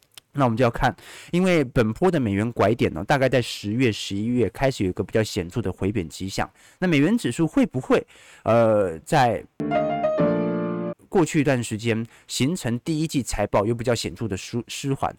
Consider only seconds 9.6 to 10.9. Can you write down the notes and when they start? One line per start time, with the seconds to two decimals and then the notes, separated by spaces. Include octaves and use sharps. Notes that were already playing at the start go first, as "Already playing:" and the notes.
Already playing: D#2 D3 A3
9.71 F5
9.75 D#5
9.89 F5
10.03 D#5
10.18 A#2 F3 A3 D4 D5